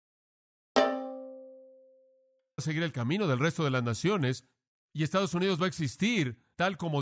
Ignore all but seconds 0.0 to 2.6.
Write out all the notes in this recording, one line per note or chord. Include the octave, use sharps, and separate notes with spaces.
C4 D5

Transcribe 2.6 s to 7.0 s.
a seguir el camino del resto de las naciones y Estados Unidos va a existir tal como